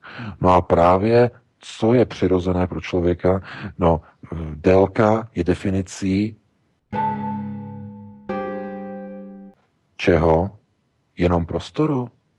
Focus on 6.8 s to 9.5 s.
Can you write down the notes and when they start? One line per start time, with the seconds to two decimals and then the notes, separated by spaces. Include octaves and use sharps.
6.93 G#2 C#3 G#3 B4 A5
8.29 G3 D4 G4 G#4 C5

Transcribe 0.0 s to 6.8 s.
No a právě, co je přirozené pro člověka? No, délka je definicí